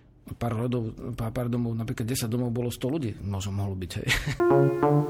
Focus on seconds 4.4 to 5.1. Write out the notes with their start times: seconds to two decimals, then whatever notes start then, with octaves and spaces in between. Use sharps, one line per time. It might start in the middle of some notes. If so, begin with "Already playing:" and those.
Already playing: F4
4.50 C#3
4.83 D3